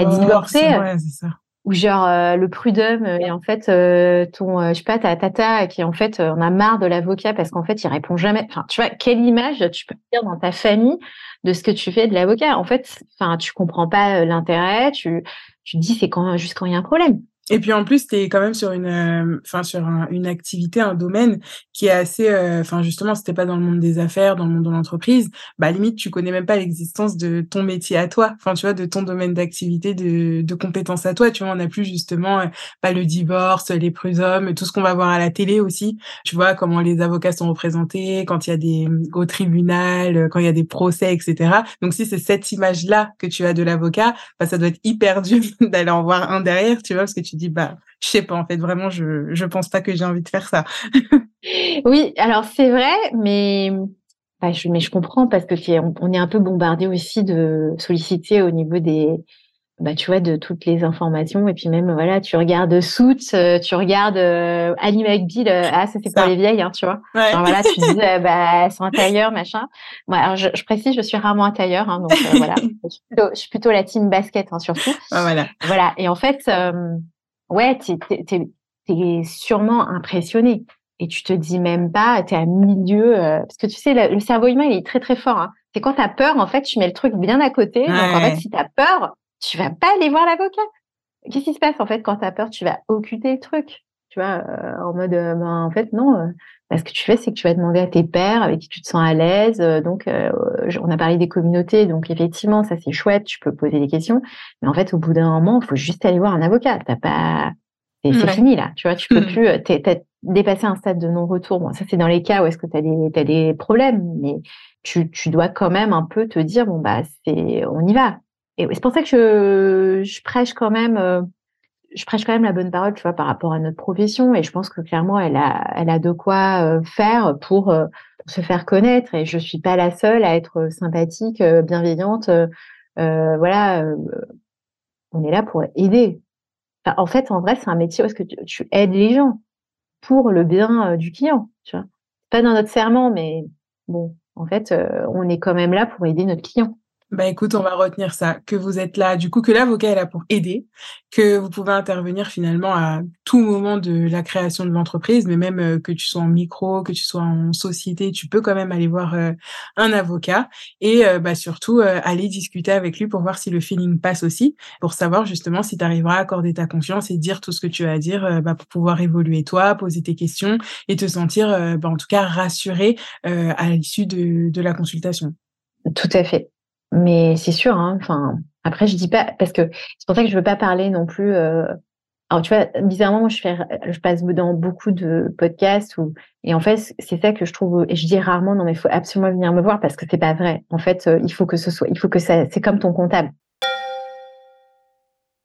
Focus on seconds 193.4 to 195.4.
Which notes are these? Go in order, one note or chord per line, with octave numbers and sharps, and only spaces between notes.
C5 G5 F6 A#6